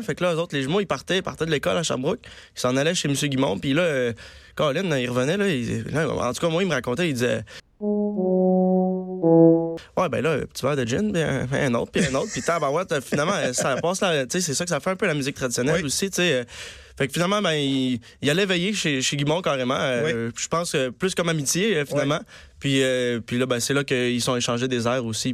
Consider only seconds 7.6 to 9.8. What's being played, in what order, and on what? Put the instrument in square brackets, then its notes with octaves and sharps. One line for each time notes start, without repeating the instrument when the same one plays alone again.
[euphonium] G#3
F#3
E3